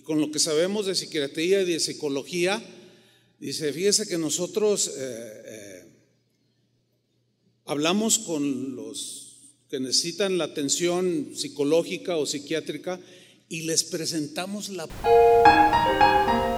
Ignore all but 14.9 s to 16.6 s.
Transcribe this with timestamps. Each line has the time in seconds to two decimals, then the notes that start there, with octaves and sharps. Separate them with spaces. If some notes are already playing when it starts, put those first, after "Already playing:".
15.04 A#4 F5 G#5
15.45 D#4 G#5
15.73 A#5
15.86 G4 C5
16.01 G#5
16.27 A#3 A#5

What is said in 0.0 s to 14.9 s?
con lo que sabemos de psiquiatría y de psicología, dice, fíjese que nosotros eh, hablamos con los que necesitan la atención psicológica o psiquiátrica y les presentamos la